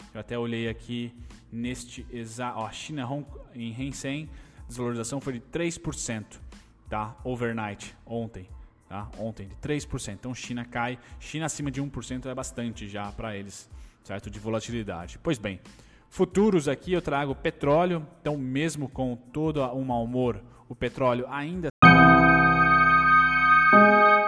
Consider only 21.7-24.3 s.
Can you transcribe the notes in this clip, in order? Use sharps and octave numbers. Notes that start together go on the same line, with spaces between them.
C2 E3 D#6 G6 C#7
G#3